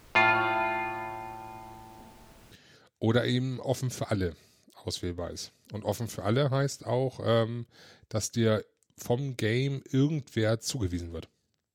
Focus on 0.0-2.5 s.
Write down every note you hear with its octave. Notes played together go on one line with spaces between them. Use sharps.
A2 F4